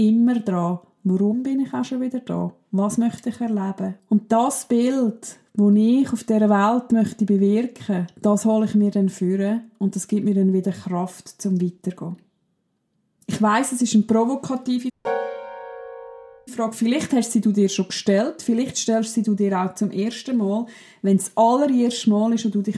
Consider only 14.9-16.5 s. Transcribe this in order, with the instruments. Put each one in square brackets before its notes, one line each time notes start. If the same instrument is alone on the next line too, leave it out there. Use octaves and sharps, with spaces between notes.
[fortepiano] A#4 C5 C#5 F#5 G5